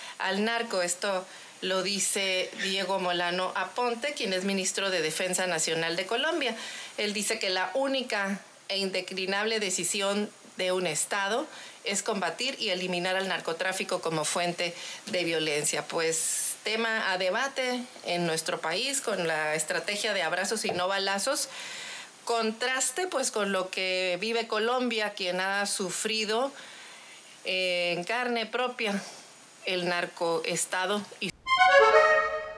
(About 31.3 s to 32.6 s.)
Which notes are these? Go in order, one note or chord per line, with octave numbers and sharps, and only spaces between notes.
C6
F#5
C#5
A4
D#5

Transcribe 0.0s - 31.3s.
al narco. Esto lo dice Diego Molano Aponte, quien es ministro de Defensa Nacional de Colombia. Él dice que la única e indeclinable decisión de un Estado es combatir y eliminar al narcotráfico como fuente de violencia. Pues tema a debate en nuestro país con la estrategia de abrazos y no balazos. Contraste pues con lo que vive Colombia, quien ha sufrido en carne propia el narcoestado y